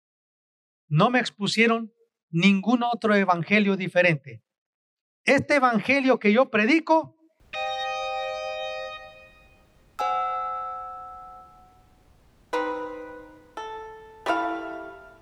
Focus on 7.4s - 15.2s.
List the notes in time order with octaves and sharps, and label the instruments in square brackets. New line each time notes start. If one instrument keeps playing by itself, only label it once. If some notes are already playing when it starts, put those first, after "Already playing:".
[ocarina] C5 [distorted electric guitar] D#5 [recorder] G5
[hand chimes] C5 F#5 G#5 E6
[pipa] C4 D#4 B4
A4
G3 A3 E4 F5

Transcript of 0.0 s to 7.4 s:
no me expusieron ningún otro evangelio diferente. Este evangelio que yo predico